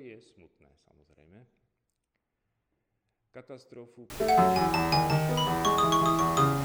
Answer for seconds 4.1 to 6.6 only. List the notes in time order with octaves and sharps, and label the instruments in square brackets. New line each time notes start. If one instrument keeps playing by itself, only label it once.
[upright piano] A3
[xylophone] F#5
[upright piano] F#2
[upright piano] E2 [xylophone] G#5
[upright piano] E2 [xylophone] A5
[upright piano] D#3 [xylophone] G#5
[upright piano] D#3 [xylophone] A5
[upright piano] B3
[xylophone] B5
[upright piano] E2
[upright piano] G#3 [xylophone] C#6
[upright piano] E3 [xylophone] D#6
[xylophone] C#6
[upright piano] E3 [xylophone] D#6
[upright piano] E2 [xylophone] C#6
[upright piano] C#3 [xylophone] D#6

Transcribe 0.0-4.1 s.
je smutné, samozrejme. Katastrofu,